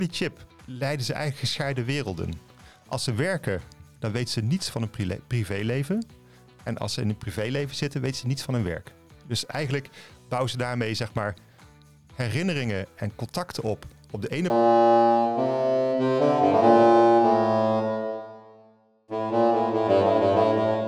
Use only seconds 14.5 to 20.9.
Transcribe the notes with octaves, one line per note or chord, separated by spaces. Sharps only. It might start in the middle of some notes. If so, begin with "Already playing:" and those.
Already playing: A#2
C3
C3
D3
G2
A2
A#2
A2
A2
A#2
A2
A2
G2
A2
G2
A2
A2